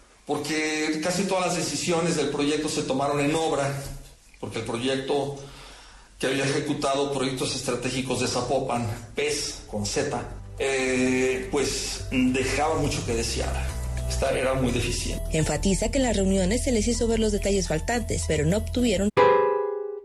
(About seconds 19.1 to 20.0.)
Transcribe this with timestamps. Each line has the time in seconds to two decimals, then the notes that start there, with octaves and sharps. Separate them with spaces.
19.17 G4 G#4 B4 C5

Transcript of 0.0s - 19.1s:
porque casi todas las decisiones del proyecto se tomaron en obra, porque el proyecto que había ejecutado proyectos estratégicos de Zapopan, PES con Z, eh, pues dejaba mucho que desear. Esta era muy deficiente. Enfatiza que en las reuniones se les hizo ver los detalles faltantes, pero no obtuvieron